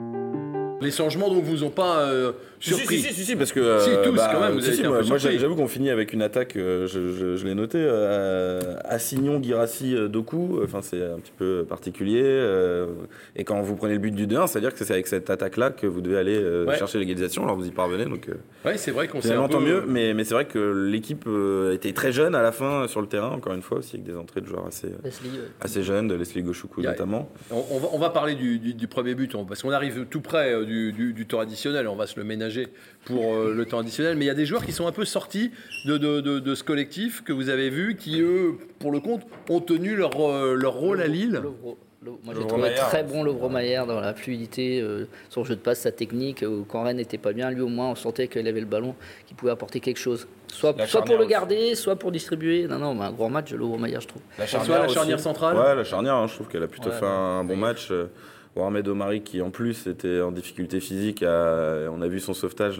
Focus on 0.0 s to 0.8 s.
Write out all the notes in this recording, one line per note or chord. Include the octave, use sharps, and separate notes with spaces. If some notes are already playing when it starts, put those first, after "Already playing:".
Already playing: A#2
G4
D3
G4